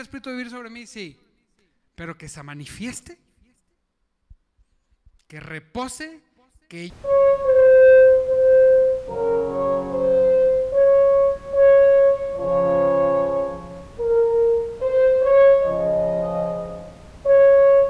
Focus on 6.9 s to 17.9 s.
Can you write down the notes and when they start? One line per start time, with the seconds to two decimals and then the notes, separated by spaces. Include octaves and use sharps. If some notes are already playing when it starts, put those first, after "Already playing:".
7.04 C#5
7.45 C5
8.26 C5
9.08 C#3 F#3 A#4
9.49 C#5
9.90 C5
10.72 C#5
11.54 C#5
12.35 C#3 F3 C#5
13.99 A#4
14.80 C5
15.22 C#5
15.62 C#3 F3 D#5
17.26 C#5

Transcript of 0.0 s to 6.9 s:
Espíritu vivir sobre mí, sí. Pero que se manifieste, que repose, que